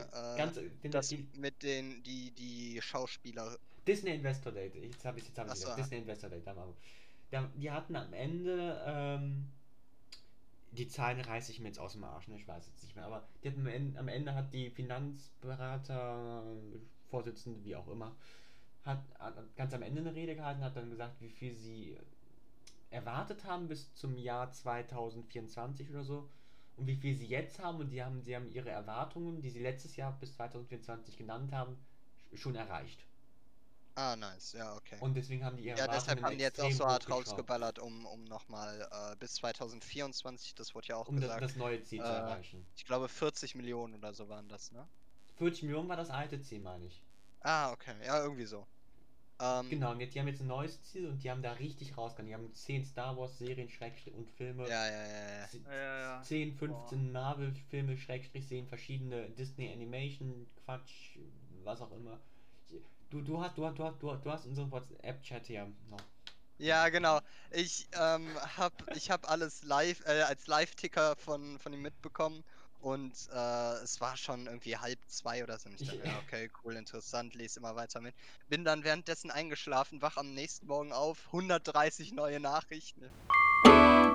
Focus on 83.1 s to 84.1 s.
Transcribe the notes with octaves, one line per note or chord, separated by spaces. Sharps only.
C#6 D6 C7
D2 B3 D4 E4 G#4 A4 C#6 D6